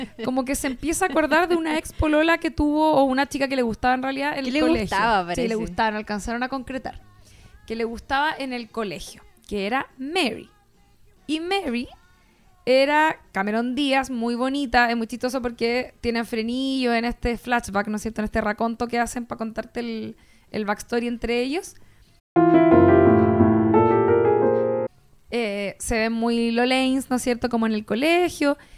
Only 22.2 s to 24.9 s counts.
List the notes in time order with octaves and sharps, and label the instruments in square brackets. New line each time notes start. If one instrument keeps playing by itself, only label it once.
[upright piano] E3 [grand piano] F4
[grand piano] E4
[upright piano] F#1 [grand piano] F4
[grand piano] G4
[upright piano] A2
A2
[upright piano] A#2 [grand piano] A4
[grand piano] G4
[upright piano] A#2 [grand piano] A#4
[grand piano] G#4
[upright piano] A#3 [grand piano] C5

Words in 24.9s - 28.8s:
Eh, se ven muy Lolanes, ¿no es cierto? Como en el colegio.